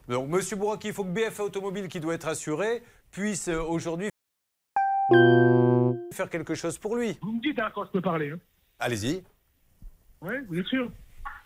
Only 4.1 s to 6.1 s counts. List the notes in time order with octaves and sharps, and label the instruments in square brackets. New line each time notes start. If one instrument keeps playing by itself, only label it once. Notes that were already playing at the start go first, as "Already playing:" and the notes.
[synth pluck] G5
[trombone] B2 [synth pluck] F4 G6